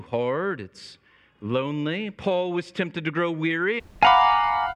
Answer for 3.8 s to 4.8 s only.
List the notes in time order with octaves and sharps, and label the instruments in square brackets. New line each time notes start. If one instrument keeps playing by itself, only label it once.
[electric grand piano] F5 F#5 B5 [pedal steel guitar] G#5 A#5 D6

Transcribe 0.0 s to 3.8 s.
hard, it's lonely. Paul was tempted to grow weary